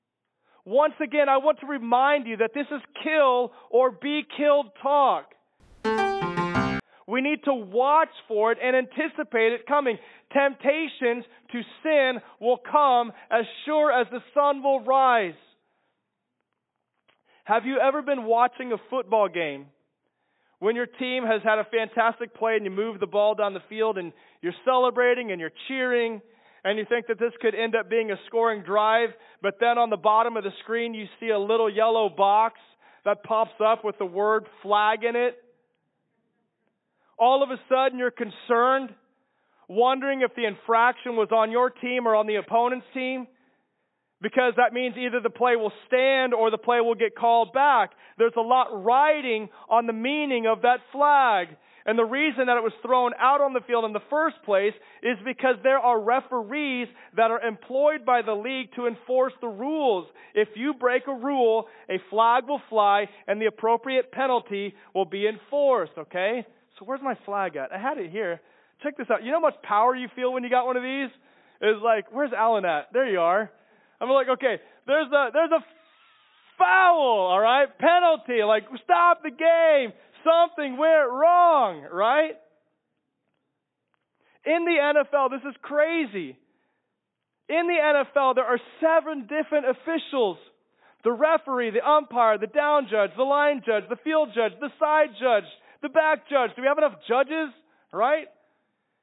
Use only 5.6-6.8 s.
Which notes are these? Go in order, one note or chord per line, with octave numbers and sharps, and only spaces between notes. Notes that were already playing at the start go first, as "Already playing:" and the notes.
A3
G4
F3
F3
C2